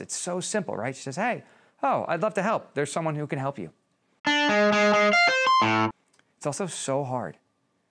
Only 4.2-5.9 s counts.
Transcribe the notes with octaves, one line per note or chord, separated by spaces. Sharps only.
D4
G#3
G#3
G#3
F5
C5
C6
A2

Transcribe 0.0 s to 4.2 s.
It's so simple, right? She says, Hey, oh, I'd love to help. There's someone who can help you.